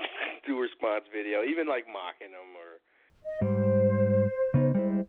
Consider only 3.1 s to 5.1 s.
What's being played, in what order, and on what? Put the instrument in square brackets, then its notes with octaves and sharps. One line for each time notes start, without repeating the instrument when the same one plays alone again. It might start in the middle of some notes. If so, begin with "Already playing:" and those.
[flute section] D#5
[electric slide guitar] G#2 G3 [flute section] C5
[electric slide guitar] C#3 B3 D#4
G3 G#3 E4